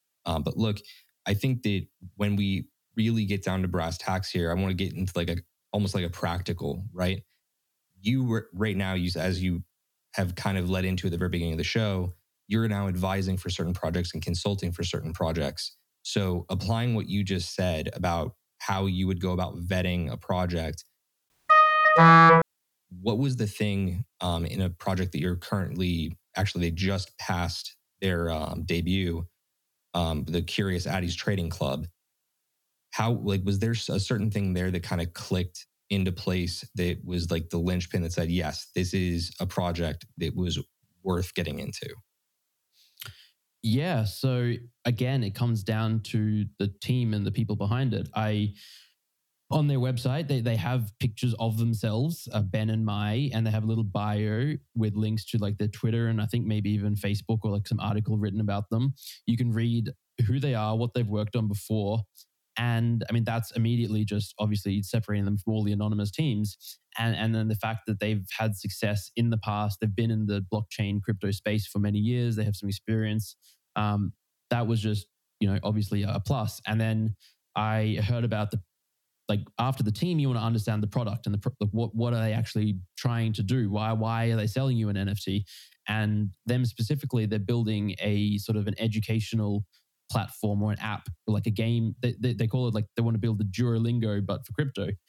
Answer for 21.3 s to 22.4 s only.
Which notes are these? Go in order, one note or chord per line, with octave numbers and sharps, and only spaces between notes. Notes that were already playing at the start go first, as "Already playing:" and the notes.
D#5
E3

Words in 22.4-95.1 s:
What was the thing um, in a project that you're currently actually they just passed their um, debut, um, the Curious Addys Trading Club. How like was there a certain thing there that kind of clicked into place that was like the linchpin that said, yes, this is a project that was worth getting into? Yeah. So again, it comes down to the team and the people behind it. I on their website, they, they have pictures of themselves, uh, Ben and Mai, and they have a little bio with links to like their Twitter and I think maybe even Facebook or like some article written about them. You can read who they are, what they've worked on before. And I mean, that's immediately just obviously separating them from all the anonymous teams. And, and then the fact that they've had success in the past, they've been in the blockchain crypto space for many years, they have some experience. Um, that was just, you know, obviously a plus. And then I heard about the like after the team, you want to understand the product and the like what what are they actually trying to do? Why why are they selling you an NFT? And them specifically, they're building a sort of an educational platform or an app, like a game. They, they, they call it like they want to build the Duolingo, but for crypto,